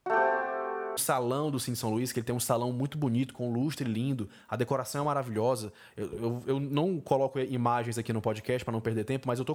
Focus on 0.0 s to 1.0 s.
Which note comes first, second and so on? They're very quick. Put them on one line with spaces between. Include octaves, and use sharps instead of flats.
F#4 A3 G4 C4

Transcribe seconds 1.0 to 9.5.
salão do Cine São Luís, que ele tem um salão muito bonito, com lustre lindo, a decoração é maravilhosa. Eu, eu, eu não coloco imagens aqui no podcast para não perder tempo, mas eu tô